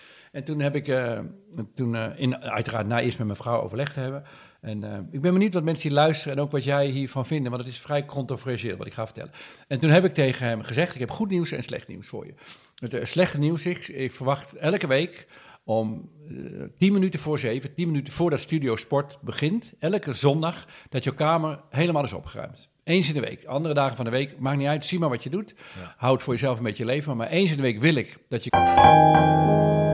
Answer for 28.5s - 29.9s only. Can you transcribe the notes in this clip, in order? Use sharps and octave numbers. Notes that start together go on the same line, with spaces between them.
F2 G5
G#5
D#3 G5
F2 G5
G#3